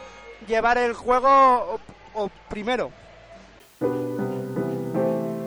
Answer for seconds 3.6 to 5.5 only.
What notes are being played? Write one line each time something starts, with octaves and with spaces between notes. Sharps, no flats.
B2 B3 D4 G4 B4
C3 G3 B3
C3 E3 G3 B3
E3 A3 C4 G4 C5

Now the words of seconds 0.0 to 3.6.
llevar el juego o, primero